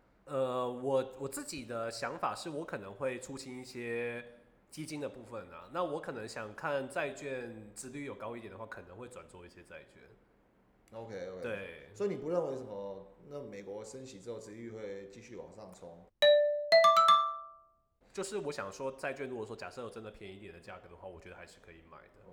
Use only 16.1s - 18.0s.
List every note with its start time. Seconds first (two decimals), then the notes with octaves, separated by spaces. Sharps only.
16.22 D5
16.72 E5
16.84 D6
16.97 E6
17.08 D6